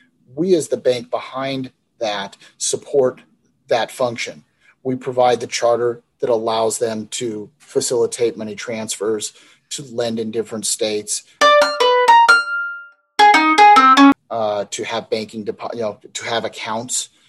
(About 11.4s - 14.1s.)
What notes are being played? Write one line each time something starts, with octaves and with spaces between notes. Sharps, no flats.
D5
F6
B4
A#5
F6
G#4
D#4
G#4
C4
C#4